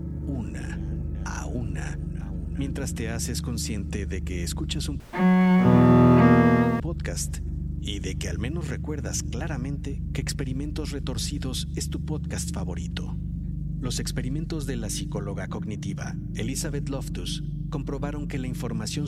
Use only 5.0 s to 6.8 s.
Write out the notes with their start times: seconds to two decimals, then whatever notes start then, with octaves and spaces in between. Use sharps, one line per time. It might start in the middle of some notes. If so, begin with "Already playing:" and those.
5.13 F#3
5.60 E2 B2
6.16 A#3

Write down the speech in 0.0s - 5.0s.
una a una, mientras te haces consciente de que escuchas un